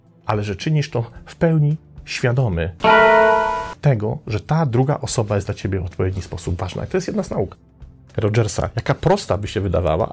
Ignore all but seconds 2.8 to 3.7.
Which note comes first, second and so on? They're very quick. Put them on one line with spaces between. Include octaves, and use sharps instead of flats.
A3 A#4 B4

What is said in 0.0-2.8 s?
ale że czynisz to w pełni świadomy